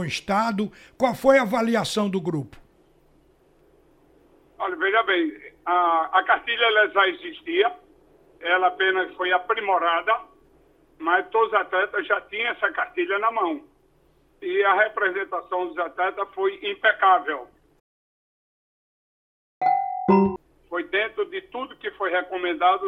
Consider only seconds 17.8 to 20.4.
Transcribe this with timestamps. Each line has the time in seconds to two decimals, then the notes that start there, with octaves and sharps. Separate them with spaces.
19.62 F#5 G5
20.09 G3 F#4 G4 A#5 B5